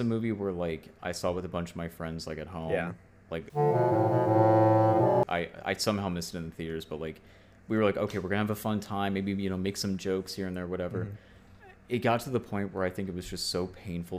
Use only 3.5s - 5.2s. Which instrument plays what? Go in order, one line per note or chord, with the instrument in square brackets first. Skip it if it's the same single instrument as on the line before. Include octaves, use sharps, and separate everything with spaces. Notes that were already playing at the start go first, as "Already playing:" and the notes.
[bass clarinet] D3 [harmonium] F3 A3 F4
[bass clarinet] B2
A2
B2
A2
A2
[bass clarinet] B2 [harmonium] F#3 C#4 G#4 D5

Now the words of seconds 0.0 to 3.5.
a movie where like I saw with a bunch of my friends like at home. Yeah. Like